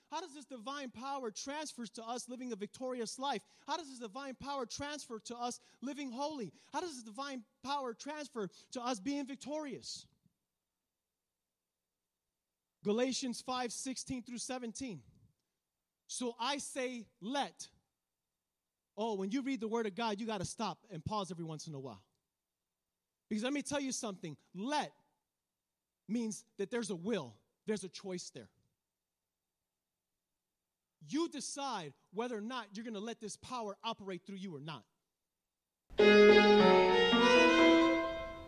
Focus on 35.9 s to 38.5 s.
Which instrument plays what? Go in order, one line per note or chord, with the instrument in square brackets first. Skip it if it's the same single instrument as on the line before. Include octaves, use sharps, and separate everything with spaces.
[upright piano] G#3 [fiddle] G#4
[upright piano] G#3 [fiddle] G#4
[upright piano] F#3 [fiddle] A4
[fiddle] A#4
[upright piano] A#3
[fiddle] B4
[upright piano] E4
[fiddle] C5
[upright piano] E4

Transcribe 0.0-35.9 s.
How does this divine power transfer to us living a victorious life? How does this divine power transfer to us living holy? How does this divine power transfer to us being victorious? Galatians 5 16 through 17. So I say, let. Oh, when you read the word of God, you got to stop and pause every once in a while. Because let me tell you something let means that there's a will, there's a choice there. You decide whether or not you're going to let this power operate through you or not.